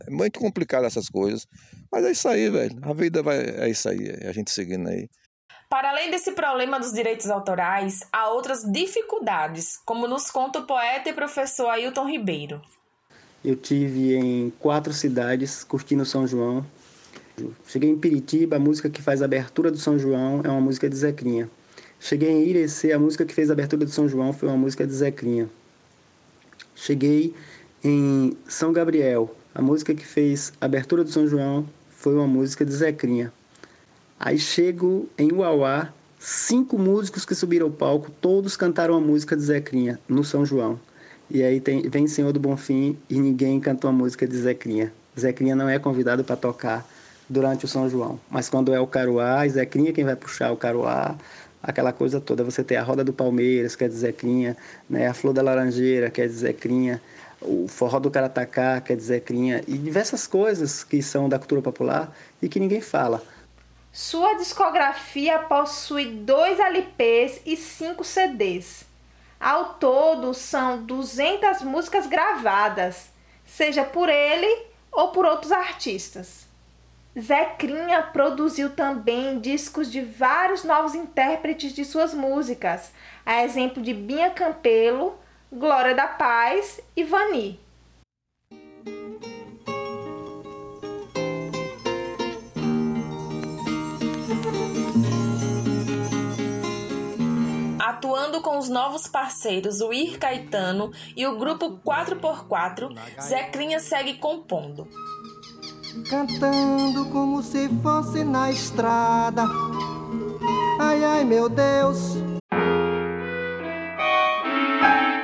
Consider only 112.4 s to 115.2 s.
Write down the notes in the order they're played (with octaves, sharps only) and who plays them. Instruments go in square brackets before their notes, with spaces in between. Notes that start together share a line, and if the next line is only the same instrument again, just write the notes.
[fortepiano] F2 [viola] G#4 A#4
[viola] B4
E4
[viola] D#5 C#6 [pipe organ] F#5 G5
[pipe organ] C4 D#4 A4 [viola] C#4 E4
[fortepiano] G5 G#5 E6